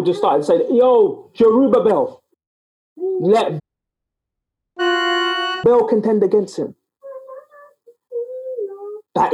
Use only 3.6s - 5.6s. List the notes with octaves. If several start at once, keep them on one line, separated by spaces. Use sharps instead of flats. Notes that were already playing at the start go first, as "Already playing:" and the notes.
F4 F#4 F#6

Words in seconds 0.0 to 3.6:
just started saying, Yo, Jerubbaal, let